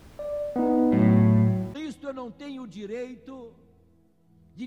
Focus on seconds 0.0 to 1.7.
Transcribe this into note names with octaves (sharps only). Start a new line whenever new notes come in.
D5
B3 D#4
A2 F#3